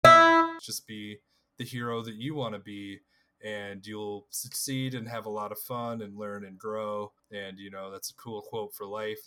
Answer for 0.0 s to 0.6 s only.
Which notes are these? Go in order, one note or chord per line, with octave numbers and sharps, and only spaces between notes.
E4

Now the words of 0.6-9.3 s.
Just be the hero that you want to be and you'll succeed and have a lot of fun and learn and grow. And, you know, that's a cool quote for life.